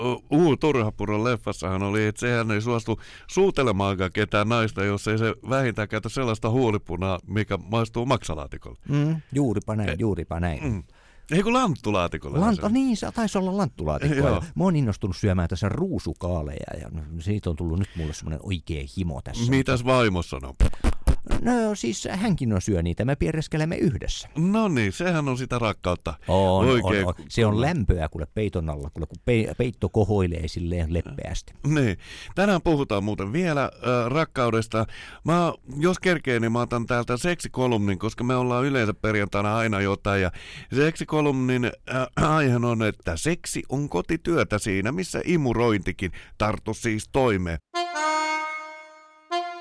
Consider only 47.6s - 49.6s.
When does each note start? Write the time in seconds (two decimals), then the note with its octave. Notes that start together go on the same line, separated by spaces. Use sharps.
47.75 F4
47.95 D#4
49.32 F4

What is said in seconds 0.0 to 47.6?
Uu Turhapuron leffassahan oli, että sehän ei suostu suutelemaankaan ketään naista, jos ei se vähintään käytä sellaista huulipunaa, mikä maistuu maksalaatikolle. Mm, juuripa näin, juuripa näin. Mm. Ei kun lanttulaatikolle. Lant- niin, se taisi olla. Ja Mä oon innostunut syömään tässä ruusukaaleja ja siitä on tullut nyt mulle semmoinen oikea himo tässä. Mitäs vaimo sanoo? No siis hänkin on syö niitä, me piereskelemme yhdessä. No niin, sehän on sitä rakkautta. On, Oikein. on, on. Se on lämpöä kuule peiton alla, kuule, kun pe- peitto kohoilee silleen leppeästi. Niin. Tänään puhutaan muuten vielä äh, rakkaudesta. Mä, jos kerkee, niin mä otan täältä seksikolumnin, koska me ollaan yleensä perjantaina aina jotain. Ja seksikolumnin äh, aihe on, että seksi on kotityötä siinä, missä imurointikin tarttu siis toimeen.